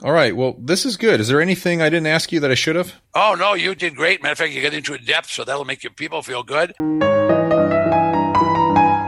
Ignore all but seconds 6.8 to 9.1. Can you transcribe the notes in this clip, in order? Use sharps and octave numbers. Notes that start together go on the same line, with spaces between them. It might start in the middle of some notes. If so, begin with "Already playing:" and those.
Already playing: D#3
G#2 C#5
E3 D#5
D#5
G2
E5
E3
G#5
G2 A#5
B5
E3
A#5
G2
G#5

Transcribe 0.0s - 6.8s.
All right. Well, this is good. Is there anything I didn't ask you that I should have? Oh no, you did great. Matter of fact, you got into it depth, so that'll make your people feel good.